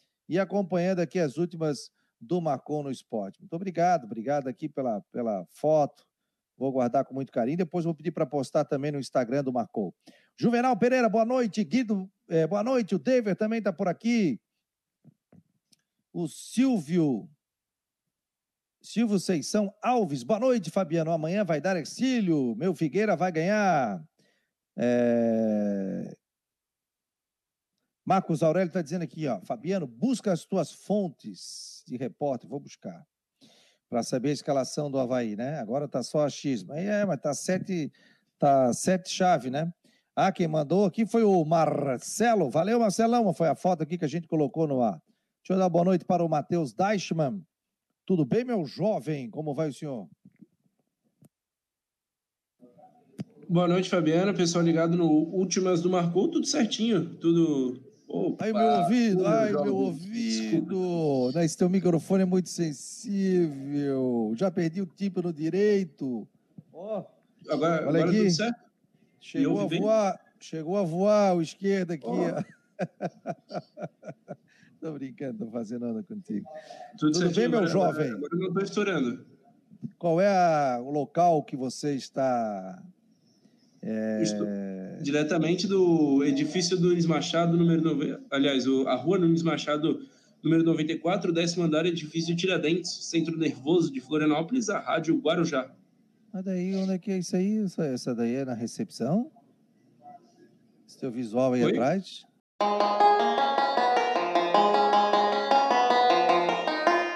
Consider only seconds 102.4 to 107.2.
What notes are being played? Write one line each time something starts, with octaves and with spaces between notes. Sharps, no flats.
G#3
G#3
G#4
A#3
C#4
C#4
B3
A#4
F3
F3
G#3
C#4
G#3
G#3
C#4
C#4
B3
B3
F3
F3
A#4
D#4
F4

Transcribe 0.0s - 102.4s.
e acompanhando aqui as últimas do Marcon no Esporte. Muito obrigado, obrigado aqui pela, pela foto. Vou guardar com muito carinho. Depois vou pedir para postar também no Instagram do Marcou. Juvenal Pereira, boa noite. Guido, é, boa noite. O David também está por aqui. O Silvio Silvio Seição Alves, boa noite, Fabiano. Amanhã vai dar exílio. Meu Figueira vai ganhar. É... Marcos Aurélio está dizendo aqui, ó, Fabiano, busca as tuas fontes de repórter, vou buscar, para saber a escalação do Havaí, né? Agora tá só achismo. É, mas tá sete, Tá sete chave, né? Ah, quem mandou aqui foi o Marcelo. Valeu, Marcelão. Foi a foto aqui que a gente colocou no ar. Deixa eu dar boa noite para o Matheus Deichmann. Tudo bem, meu jovem? Como vai o senhor? Boa noite, Fabiana. Pessoal ligado no Últimas do Marcou, tudo certinho, tudo. Opa, ai, meu ouvido, ai, meu ouvido. Esse teu microfone é muito sensível. Já perdi o tímpano direito. Ó, oh, agora, Olha agora aqui. Chegou a voar, chegou a voar o esquerdo aqui. Oh. tô brincando, tô fazendo nada contigo. Tudo, Tudo bem, meu agora, jovem? Agora não tô estourando. Qual é a, o local que você está é... Diretamente do edifício do Nunes Machado, número 9. Aliás, a rua Nunes Machado, número 94, décimo andar, edifício Tiradentes, centro nervoso de Florianópolis, a Rádio Guarujá. Mas daí, onde é que é isso aí? Essa daí é na recepção? Esse teu visual aí Oi? atrás?